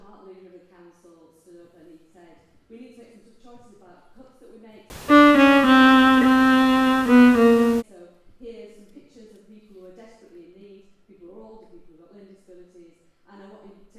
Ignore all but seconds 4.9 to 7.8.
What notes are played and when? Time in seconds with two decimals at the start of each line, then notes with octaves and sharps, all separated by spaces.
5.10 D4
5.37 C#4
5.66 C4
6.23 C4
7.08 B3
7.37 A#3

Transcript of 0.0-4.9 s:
Hart, leader of the council, stood up and he said, we need to make some tough choices about cuts that we make,